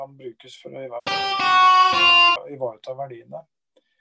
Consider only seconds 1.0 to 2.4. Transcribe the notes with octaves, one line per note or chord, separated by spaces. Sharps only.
G4
F#4
F4